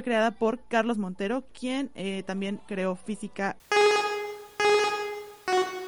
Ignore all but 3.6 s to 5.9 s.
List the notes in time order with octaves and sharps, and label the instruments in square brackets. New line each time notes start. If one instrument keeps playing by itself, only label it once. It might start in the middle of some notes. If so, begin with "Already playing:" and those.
[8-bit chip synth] G#4
G#4
F#4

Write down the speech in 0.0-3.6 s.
creada por Carlos Montero, quien eh, también creó Física